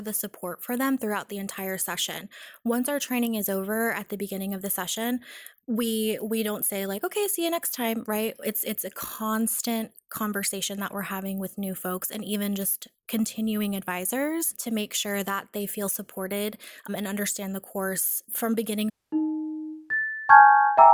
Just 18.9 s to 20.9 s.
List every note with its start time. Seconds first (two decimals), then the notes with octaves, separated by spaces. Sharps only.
19.12 D#4
19.90 A6
20.29 G#5 A5 C#6 F6 G6 G#6
20.77 E5 G5 G#5 A#5 D6 E6